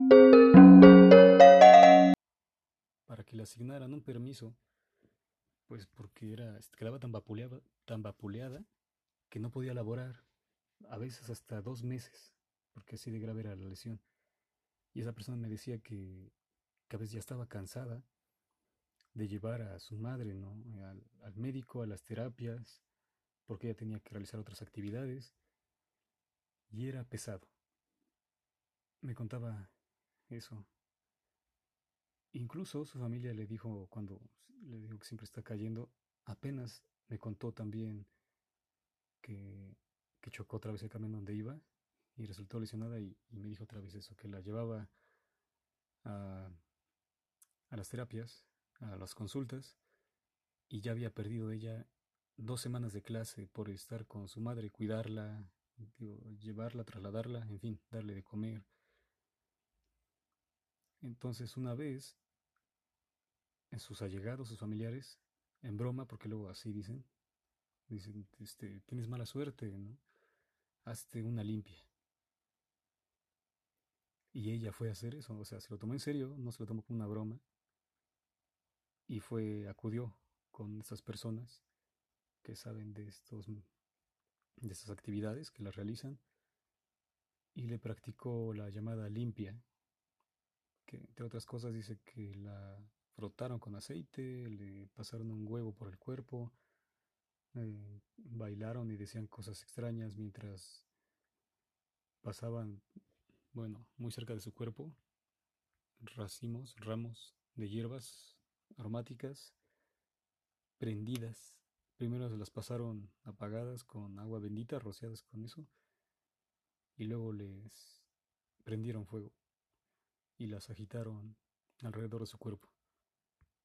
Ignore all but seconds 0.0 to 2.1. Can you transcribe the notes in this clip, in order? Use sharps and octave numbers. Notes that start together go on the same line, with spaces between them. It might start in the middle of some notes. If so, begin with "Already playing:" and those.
Already playing: C4
G#4 C5
A#4
F#3 C#4
G#4 C5
A#4 C#5
C#5 F5
D#5 F#5
F5
D#5 F#5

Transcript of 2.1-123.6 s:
para que le asignaran un permiso, pues porque era, este, quedaba tan vapuleada, que no podía laborar, a veces hasta dos meses, porque así de grave era la lesión. Y esa persona me decía que, que a veces ya estaba cansada de llevar a su madre ¿no? al, al médico, a las terapias, porque ella tenía que realizar otras actividades y era pesado. Me contaba eso. Incluso su familia le dijo, cuando le dijo que siempre está cayendo, apenas me contó también que, que chocó otra vez el camión donde iba y resultó lesionada y, me dijo otra vez eso, que la llevaba a, a las terapias, a las consultas, y ya había perdido ella dos semanas de clase por estar con su madre, cuidarla, llevarla, trasladarla, en fin, darle de comer. Entonces una vez, sus allegados, sus familiares, en broma, porque luego así dicen, dicen, este, tienes mala suerte, ¿no? Hazte una limpia. Y ella fue a hacer eso, o sea, se lo tomó en serio, no se lo tomó como una broma. Y fue, acudió con estas personas que saben de estos de estas actividades que las realizan y le practicó la llamada limpia, que entre otras cosas dice que la frotaron con aceite, le pasaron un huevo por el cuerpo, eh, bailaron y decían cosas extrañas mientras pasaban bueno, muy cerca de su cuerpo, racimos, ramos de hierbas aromáticas prendidas. Primero se las pasaron apagadas con agua bendita, rociadas con eso, y luego les prendieron fuego y las agitaron alrededor de su cuerpo.